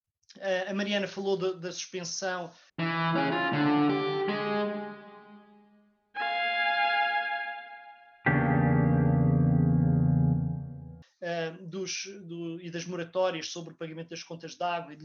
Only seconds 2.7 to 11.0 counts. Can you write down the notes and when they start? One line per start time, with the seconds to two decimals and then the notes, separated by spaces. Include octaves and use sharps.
2.79 E3
3.16 C#4 G#4
3.32 F4
3.53 D3
3.90 G4
4.29 G#3
6.16 F5 G#5
8.26 E2 C#3 A#3 D4 G4